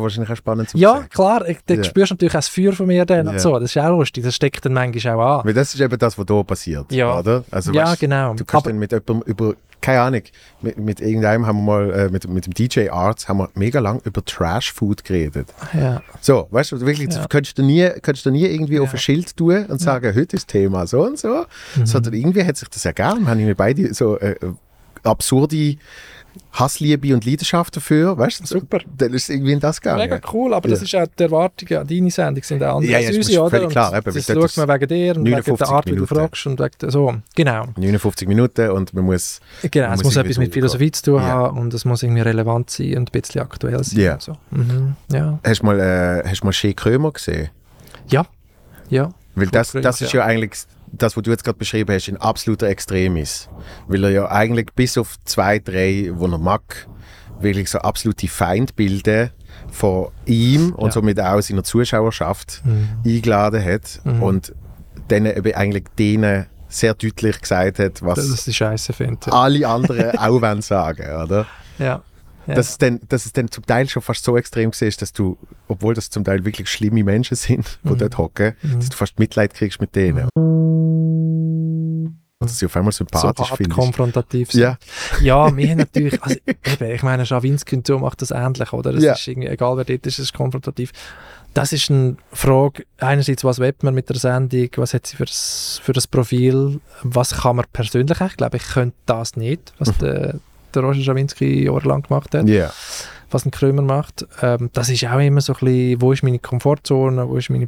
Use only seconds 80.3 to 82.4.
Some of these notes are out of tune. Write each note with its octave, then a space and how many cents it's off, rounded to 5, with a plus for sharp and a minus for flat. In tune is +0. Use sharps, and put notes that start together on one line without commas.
E3 -40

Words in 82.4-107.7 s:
und dass sie auf einmal so sympathisch hart findest. konfrontativ sind. Ja, Ja, wir haben natürlich, also eben, ich meine, Schawinski und so macht das ähnlich, oder? Das Ja. ist irgendwie, egal wer dort ist, es ist konfrontativ. Das ist eine Frage, einerseits, was will man mit der Sendung, was hat sie für das, für das Profil, was kann man persönlich, ich glaube, ich könnte das nicht, was der, der Roger Schawinski jahrelang gemacht hat, ja. Was ein Krömer macht. Ähm, das ist auch immer so ein bisschen, wo ist meine Komfortzone, wo ist meine